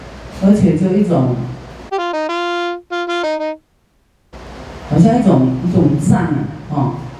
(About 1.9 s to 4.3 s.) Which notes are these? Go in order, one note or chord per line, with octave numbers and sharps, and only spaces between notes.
G4
F4
D#4
F4
F4
F4
D#4
D#4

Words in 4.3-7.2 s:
好像一种一种战啊，哦，